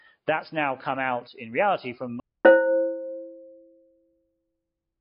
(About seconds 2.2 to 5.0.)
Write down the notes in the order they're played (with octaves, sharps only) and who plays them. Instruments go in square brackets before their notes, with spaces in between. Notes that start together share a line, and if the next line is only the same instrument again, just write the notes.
[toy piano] E4 C5